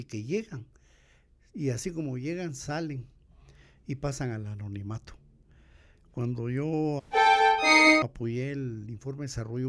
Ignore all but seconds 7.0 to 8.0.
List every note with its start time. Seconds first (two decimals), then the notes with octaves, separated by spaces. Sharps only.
7.15 A4 G5
7.64 D#4 D#6 C7 C#7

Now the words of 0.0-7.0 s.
que llegan. Y así como llegan, salen y pasan al anonimato. Cuando yo